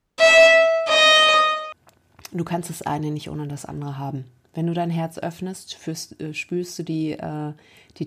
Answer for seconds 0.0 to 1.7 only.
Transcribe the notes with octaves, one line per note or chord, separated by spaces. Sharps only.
E5
D#5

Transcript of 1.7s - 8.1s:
du kannst das eine nicht ohne das andere haben. Wenn du dein Herz öffnest, führst, äh, spürst du die, äh, die